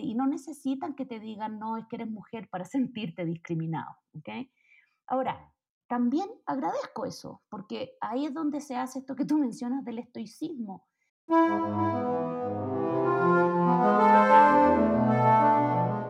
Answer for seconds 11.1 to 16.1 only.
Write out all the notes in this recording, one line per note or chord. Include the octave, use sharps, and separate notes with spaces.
E4
G#2
G#2
E4
B3
E3
B3
G#2
C3
E3
C3
F4
F3
F3
F3
B3
G#3
A4
C5
D4
E2
E2
A3
B2
A4
A3
D4
B2
F3
G#3